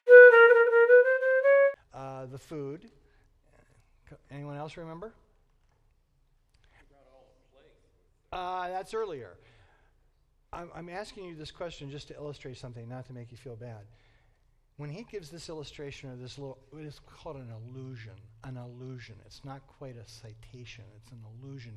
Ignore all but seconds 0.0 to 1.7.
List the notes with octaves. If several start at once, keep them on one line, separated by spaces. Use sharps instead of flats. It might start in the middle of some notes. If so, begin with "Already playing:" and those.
B4
A#4
B4
A#4
B4
A#4
B4
C5
C5
C#5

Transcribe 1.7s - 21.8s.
uh, the food. Anyone else remember? Uh, that's earlier. I'm, I'm asking you this question just to illustrate something, not to make you feel bad. When he gives this illustration or this little, it is called an allusion. An allusion. It's not quite a citation, it's an allusion.